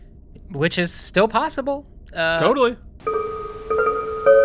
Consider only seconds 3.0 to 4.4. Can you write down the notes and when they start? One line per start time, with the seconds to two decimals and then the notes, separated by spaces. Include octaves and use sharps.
3.07 A4
3.14 G#4
3.70 A4
3.78 B4
3.86 A4
4.26 A4 C#5